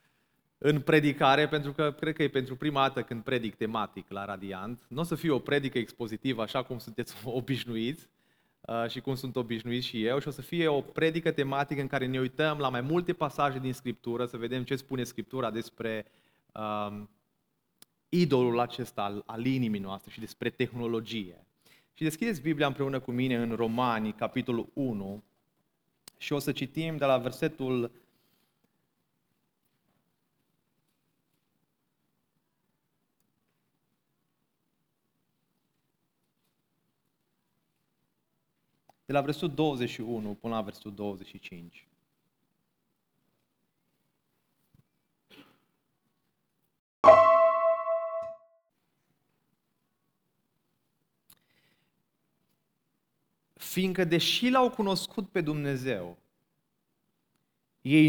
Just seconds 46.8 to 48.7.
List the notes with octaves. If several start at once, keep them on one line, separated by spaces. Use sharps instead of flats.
E5 C6 C#6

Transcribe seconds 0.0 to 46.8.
în predicare, pentru că cred că e pentru prima dată când predic tematic la Radiant. Nu o să fie o predică expozitivă așa cum sunteți obișnuiți uh, și cum sunt obișnuiți și eu, și o să fie o predică tematică în care ne uităm la mai multe pasaje din Scriptură, să vedem ce spune Scriptura despre um, idolul acesta al, al inimii noastre și despre tehnologie. Și deschideți Biblia împreună cu mine în Romani, capitolul 1, și o să citim de la versetul de la versetul 21 până la versetul 25.